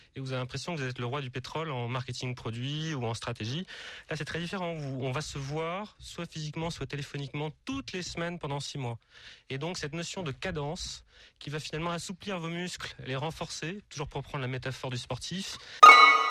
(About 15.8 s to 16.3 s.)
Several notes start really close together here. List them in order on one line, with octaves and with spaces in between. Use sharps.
D#6 F6 C#6 B5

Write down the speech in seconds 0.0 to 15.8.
et vous avez l'impression que vous êtes le roi du pétrole en marketing produit ou en stratégie. Là c'est très différent. On va se voir soit physiquement soit téléphoniquement toutes les semaines pendant six mois. Et donc cette notion de cadence qui va finalement assouplir vos muscles, les renforcer, toujours pour prendre la métaphore du sportif,